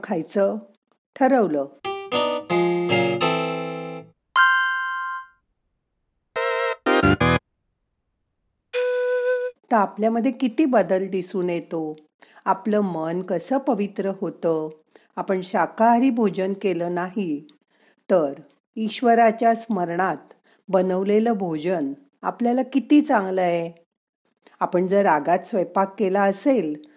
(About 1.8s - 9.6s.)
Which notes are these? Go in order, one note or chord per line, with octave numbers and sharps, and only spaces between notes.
G4
B3 D4 D#4
F3 G#3
A#2 C#3 F#3 F5
E3 C4 A4 A5 D#6
C6 F6 G6
A#4 C5 E5
C4 D#4 F4 G4 A#4
D2 G2 F4 F6
E2 B2 D5 G#5 C6 D#6
B4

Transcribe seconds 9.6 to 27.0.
तर आपल्यामध्ये किती बदल दिसून येतो? आपलं मन कसं पवित्र होतं? आपण शाकाहारी भोजन केलं नाही तर ईश्वराच्या स्मरणात बनवलेलं भोजन आपल्याला किती चांगलं आहे? आपण जर रागात स्वयंपाक केला असेल